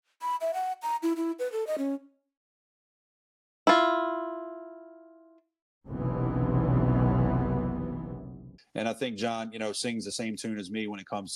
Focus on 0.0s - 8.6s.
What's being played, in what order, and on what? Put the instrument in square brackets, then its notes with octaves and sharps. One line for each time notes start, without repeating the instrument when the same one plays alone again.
[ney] B5
E5
F#5
A#5
E4
E4
B4
A4
D#5
C#4
[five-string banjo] E4 F4
[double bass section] F#1 B1 F#2 C3 E3 B3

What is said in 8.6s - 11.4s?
And I think John, you know, sings the same tune as me when it comes